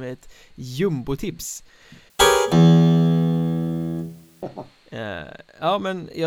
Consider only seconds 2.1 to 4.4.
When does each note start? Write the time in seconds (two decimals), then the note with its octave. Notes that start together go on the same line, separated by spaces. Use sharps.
2.20 G4 G#4 A#4 B4 C#5
2.52 E2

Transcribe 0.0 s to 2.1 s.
med ett jumbotips